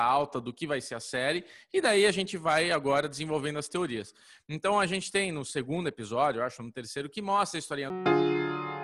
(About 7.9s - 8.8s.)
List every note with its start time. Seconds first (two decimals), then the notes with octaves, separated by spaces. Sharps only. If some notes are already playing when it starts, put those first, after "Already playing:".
Already playing: F#3
8.05 D3 F4 G#4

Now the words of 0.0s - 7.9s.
alta do que vai ser a série, e daí a gente vai agora desenvolvendo as teorias. Então a gente tem no segundo episódio, eu acho, no terceiro, que mostra a historinha